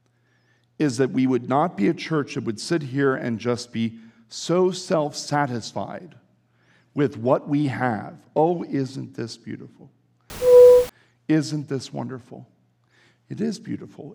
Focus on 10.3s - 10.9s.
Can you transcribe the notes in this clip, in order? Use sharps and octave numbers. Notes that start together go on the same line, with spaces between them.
B4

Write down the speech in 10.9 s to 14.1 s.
Isn't this wonderful? It is beautiful.